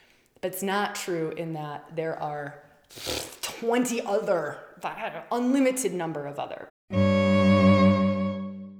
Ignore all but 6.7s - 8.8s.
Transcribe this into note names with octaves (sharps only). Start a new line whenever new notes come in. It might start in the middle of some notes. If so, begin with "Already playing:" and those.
G2 C#5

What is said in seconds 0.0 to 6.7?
But it's not true in that there are 20 other, unlimited number of other.